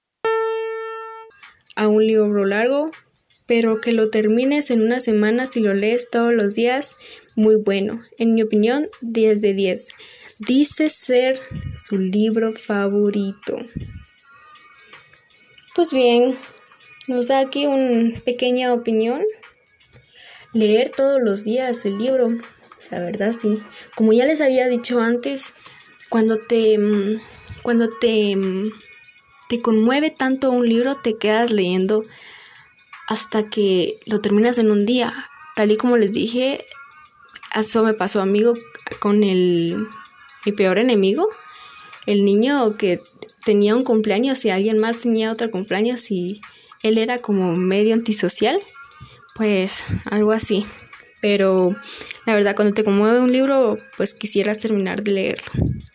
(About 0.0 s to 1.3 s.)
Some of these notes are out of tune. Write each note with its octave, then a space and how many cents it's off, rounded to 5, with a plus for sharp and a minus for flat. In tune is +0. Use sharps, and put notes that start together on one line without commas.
A4 +25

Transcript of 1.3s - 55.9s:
a un libro largo, pero que lo termines en una semana si lo lees todos los días, muy bueno. En mi opinión, 10 de 10 dice ser su libro favorito. Pues bien, nos da aquí una pequeña opinión. Leer todos los días el libro, la verdad sí. Como ya les había dicho antes, cuando te cuando te te conmueve tanto un libro, te quedas leyendo hasta que lo terminas en un día. Tal y como les dije, eso me pasó amigo con el mi peor enemigo, el niño que tenía un cumpleaños y alguien más tenía otro cumpleaños y él era como medio antisocial, pues algo así. Pero la verdad, cuando te conmueve un libro, pues quisieras terminar de leerlo.